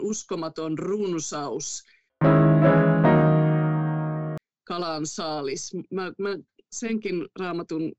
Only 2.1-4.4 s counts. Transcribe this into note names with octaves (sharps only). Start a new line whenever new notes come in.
D#3 G#3 C#4 E4
E3 G#3 C#4 E4
D#3 F#3 A#3 D#4